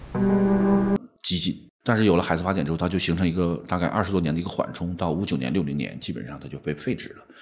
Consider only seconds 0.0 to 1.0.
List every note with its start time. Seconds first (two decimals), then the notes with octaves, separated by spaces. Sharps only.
0.14 B2 G3
0.29 G#3
0.45 E2
0.60 E2
0.75 B2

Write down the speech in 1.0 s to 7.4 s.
激进。但是有了海斯法典之后，它就形成一个大概二十多年的一个缓冲，到五九年、六零年，基本上它就被废止了，